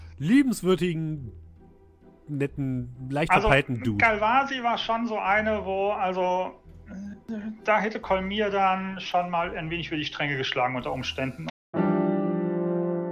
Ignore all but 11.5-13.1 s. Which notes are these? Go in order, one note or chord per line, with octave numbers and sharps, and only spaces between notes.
E3 F3 G3 D4 G4
F3